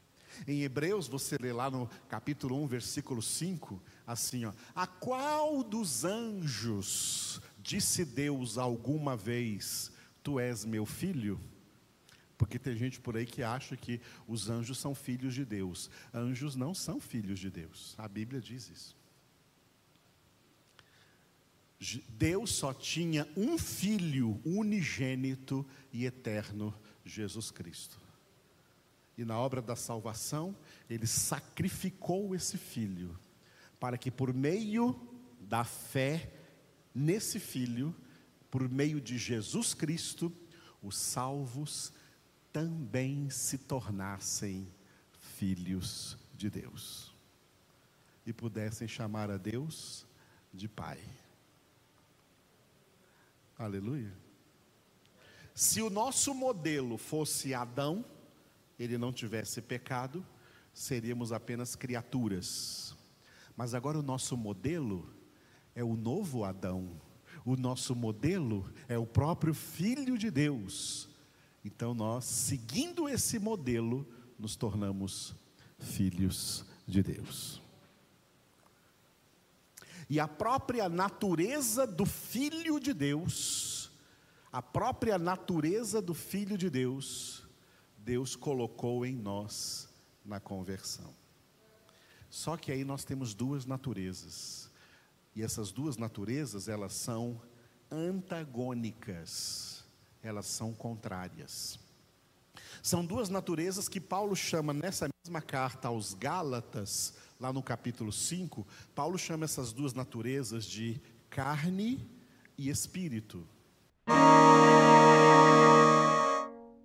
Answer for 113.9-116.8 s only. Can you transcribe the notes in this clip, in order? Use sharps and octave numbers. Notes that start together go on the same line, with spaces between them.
D#3 A#3 C#4 D5 D#5 A#5 C#6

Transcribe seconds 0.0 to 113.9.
Em Hebreus, você lê lá no capítulo 1, versículo 5, assim, ó: A qual dos anjos disse Deus alguma vez: Tu és meu filho? Porque tem gente por aí que acha que os anjos são filhos de Deus. Anjos não são filhos de Deus. A Bíblia diz isso. Deus só tinha um filho unigênito e eterno, Jesus Cristo. E na obra da salvação, ele sacrificou esse filho para que por meio da fé nesse Filho, por meio de Jesus Cristo, os salvos também se tornassem filhos de Deus e pudessem chamar a Deus de Pai. Aleluia. Se o nosso modelo fosse Adão, ele não tivesse pecado, seríamos apenas criaturas. Mas agora o nosso modelo é o novo Adão. O nosso modelo é o próprio Filho de Deus. Então nós, seguindo esse modelo, nos tornamos filhos de Deus. E a própria natureza do Filho de Deus, a própria natureza do Filho de Deus, Deus colocou em nós na conversão. Só que aí nós temos duas naturezas. E essas duas naturezas, elas são antagônicas. Elas são contrárias. São duas naturezas que Paulo chama nessa mesma carta aos Gálatas, lá no capítulo 5, Paulo chama essas duas naturezas de carne e espírito.